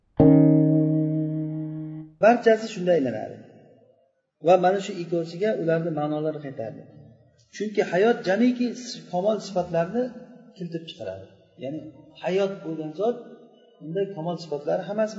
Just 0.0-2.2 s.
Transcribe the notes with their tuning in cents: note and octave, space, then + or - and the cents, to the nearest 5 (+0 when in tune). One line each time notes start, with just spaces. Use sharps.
D#3 +0 C#4 +0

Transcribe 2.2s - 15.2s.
barchasi shunda aylanadi. Va mana shu ikkovsiga ularni ma'nolari qaytadi chunki hayot jamiki komol sifatlarni keltirib chiqaradi. Ya'ni hayot bo'lgan zot unda kamol sifatlari hammasi